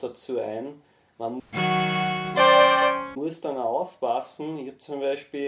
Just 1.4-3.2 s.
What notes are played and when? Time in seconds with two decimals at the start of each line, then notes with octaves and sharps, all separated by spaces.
1.54 D#3 F#3 F#4
2.37 C#4 C5 D5 G5